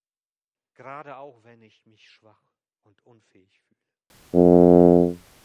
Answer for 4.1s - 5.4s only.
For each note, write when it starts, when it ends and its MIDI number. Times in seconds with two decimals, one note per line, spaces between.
4.34 5.07 41